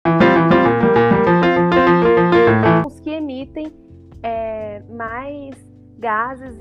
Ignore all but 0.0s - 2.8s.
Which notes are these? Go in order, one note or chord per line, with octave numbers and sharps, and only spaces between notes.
E3
G3 C4 F4
E3
G3 C4 F4
A#2
G3 A#3
A#2
G3 A#3
F3
C4 F4
F3
C4 F4
F3
A#3 F4
F3
A#3 F4
A2
E3 A3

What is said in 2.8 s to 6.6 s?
os que emitem é, mais gases